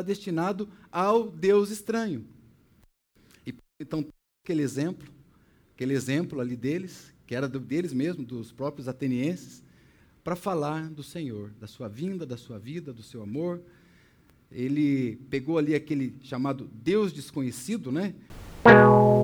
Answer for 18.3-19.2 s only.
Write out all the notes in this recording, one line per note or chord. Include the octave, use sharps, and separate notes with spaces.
B2 G#3 A#3